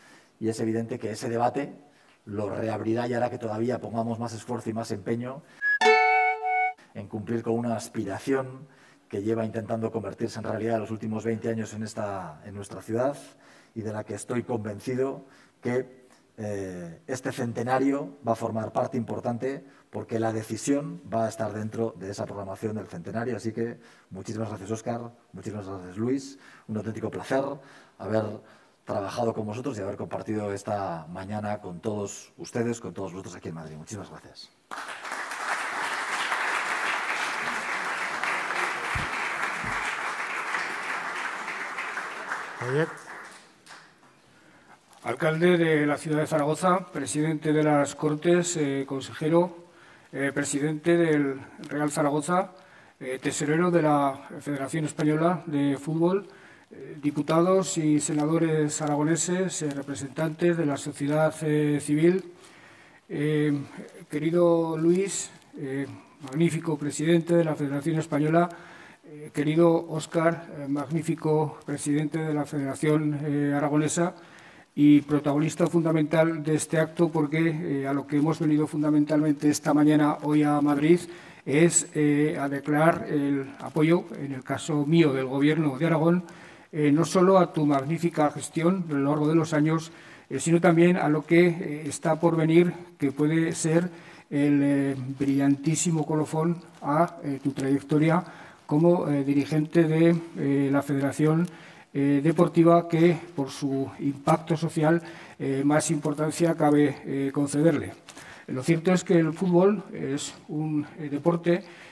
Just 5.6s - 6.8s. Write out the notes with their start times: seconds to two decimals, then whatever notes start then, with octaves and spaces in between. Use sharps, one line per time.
5.61 G#6
5.81 A4 F#5 A5
6.42 F#5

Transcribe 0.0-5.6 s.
Y es evidente que ese debate lo reabrirá y hará que todavía pongamos más esfuerzo y más empeño